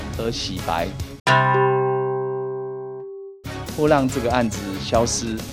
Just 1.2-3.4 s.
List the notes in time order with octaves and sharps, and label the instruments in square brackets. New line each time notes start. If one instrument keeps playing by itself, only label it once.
[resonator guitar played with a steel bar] C3 G3 [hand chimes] B5 A6
[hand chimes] G4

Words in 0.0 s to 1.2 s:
而洗白，